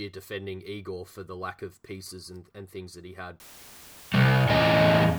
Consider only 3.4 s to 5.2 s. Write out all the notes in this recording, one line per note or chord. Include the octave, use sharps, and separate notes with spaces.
C3 G3
E2 A2 C#4 C#5 D#5 G#5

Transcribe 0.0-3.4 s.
year defending Igor for the lack of pieces and, and things that he had.